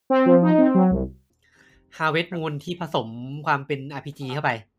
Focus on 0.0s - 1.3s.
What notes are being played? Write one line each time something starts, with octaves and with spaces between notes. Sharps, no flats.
C4
F3
D#4
C4
F#3
C2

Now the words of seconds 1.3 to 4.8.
Harvest Moon ที่ผสม ความเป็น RPG เข้าไป